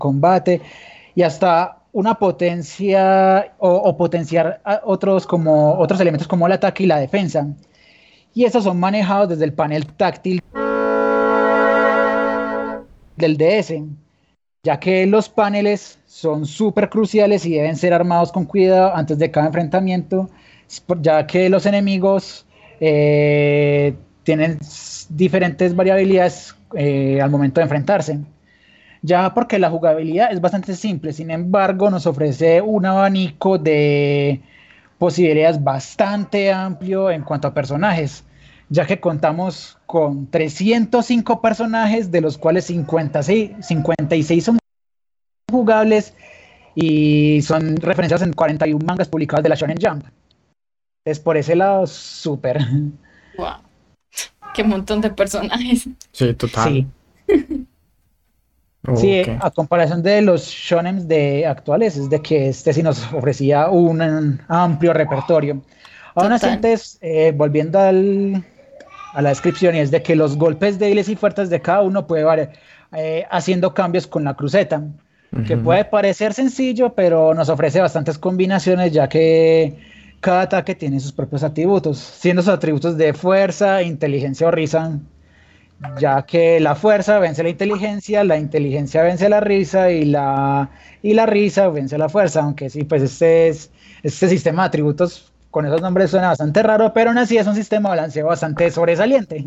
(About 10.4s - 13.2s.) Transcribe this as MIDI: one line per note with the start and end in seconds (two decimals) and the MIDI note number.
10.55 12.75 57
10.55 12.75 61
10.55 12.75 71